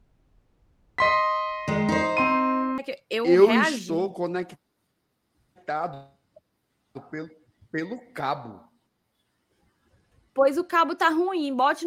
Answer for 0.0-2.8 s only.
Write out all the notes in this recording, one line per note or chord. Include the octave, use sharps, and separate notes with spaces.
D#5 C6 B6
D#3 G#3
D#4 C5
C4 C6 D#7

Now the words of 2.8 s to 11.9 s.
é que eu, Eu reagi. estou conectado pelo, pelo cabo. Pois o cabo tá ruim. Bote